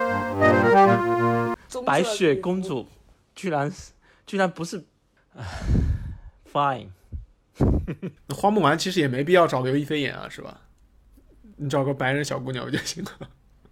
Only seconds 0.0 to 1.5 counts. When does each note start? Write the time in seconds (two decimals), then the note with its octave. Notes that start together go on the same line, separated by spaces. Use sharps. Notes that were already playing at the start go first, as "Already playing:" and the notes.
Already playing: A#3 C5
0.09 G2
0.25 G2
0.40 A#2 D#5
0.51 G3 C5
0.63 A#4
0.71 G3 G4
0.86 A#2 F4
1.01 A#2
1.17 A#2
1.32 A#3